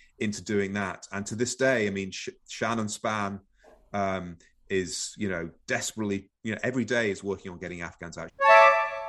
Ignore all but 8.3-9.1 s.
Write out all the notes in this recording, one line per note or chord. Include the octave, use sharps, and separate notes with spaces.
C#5 E5 A5 D6